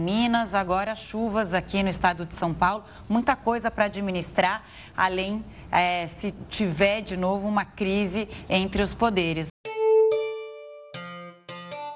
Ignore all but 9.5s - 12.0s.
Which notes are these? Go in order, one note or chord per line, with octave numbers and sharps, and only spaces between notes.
A4
D5
F3
F3
D4